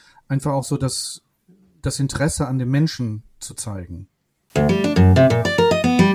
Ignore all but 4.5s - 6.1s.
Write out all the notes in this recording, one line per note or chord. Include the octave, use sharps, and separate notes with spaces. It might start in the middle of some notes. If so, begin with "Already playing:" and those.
D2
G3
D4
F#2
C3
A#2
D5
A#4
D#5
B3
G3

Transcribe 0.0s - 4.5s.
Einfach auch so das das Interesse an dem Menschen zu zeigen.